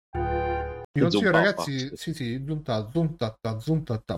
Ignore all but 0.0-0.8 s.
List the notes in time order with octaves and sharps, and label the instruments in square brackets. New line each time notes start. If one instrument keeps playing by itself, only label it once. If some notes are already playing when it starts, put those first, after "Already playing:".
[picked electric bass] D1 [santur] B3 G#4 F#5 [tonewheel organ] F4 [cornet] G5